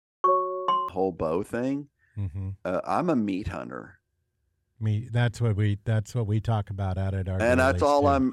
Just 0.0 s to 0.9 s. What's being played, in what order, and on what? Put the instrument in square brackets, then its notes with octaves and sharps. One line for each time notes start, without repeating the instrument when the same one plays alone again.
[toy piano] F#4 C#5 C#6
C6